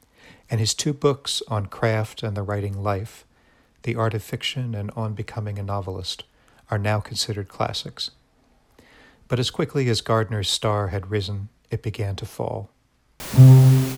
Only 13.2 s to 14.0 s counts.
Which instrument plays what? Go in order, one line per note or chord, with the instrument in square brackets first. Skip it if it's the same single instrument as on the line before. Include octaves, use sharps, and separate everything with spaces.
[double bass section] C3